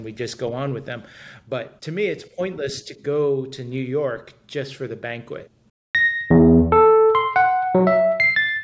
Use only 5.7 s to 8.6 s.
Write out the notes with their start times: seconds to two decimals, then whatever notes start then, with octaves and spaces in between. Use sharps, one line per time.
5.95 A#6
6.31 E2
6.72 A4
7.15 C6
7.36 F#5
7.75 F#3
7.87 E5
8.20 C7
8.36 A6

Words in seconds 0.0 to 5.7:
we just go on with them. But to me, it's pointless to go to New York just for the banquet